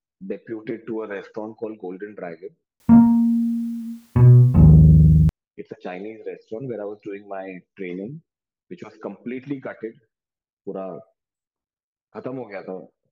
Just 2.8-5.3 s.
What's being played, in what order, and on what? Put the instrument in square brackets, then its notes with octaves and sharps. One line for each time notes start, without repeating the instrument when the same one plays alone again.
[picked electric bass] A#3
B2
A#1 D#2 G#2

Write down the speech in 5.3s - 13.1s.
It's a Chinese restaurant where I was doing my training, which was completely gutted. पूरा खत्म हो गया था